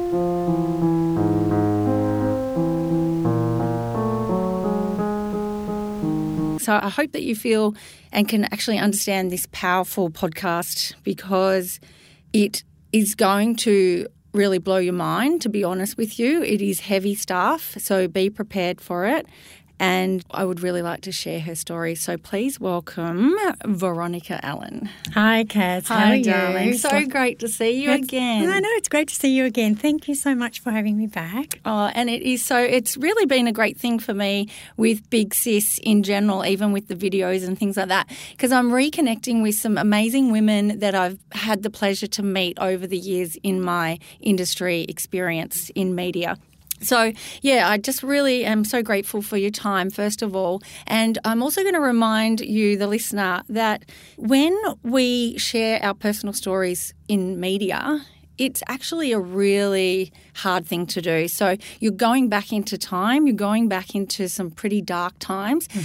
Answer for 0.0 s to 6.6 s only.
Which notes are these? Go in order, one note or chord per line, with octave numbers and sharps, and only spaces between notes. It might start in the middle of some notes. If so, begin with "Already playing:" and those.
Already playing: F4
F3
E3
E3
G#2
G#2
C4
C4
E3
E3
A#2
A#2
A3
F#3
G#3
G#3
G#3
G#3
D#3
D#3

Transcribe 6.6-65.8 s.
So i hope that you feel and can actually understand this powerful podcast because it is going to really blow your mind to be honest with you. It is heavy stuff so be prepared for it and I would really like to share her story. So please welcome Veronica Allen. Hi, Kaz. How Hi, are you? darling. So great to see you It's- again. I know it's great to see you again. Thank you so much for having me back. Oh, and it is so, it's really been a great thing for me with Big Sis in general, even with the videos and things like that, because I'm reconnecting with some amazing women that I've had the pleasure to meet over the years in my industry experience in media. So, yeah, I just really am so grateful for your time, first of all. And I'm also going to remind you, the listener, that when we share our personal stories in media, it's actually a really hard thing to do. So you're going back into time, you're going back into some pretty dark times,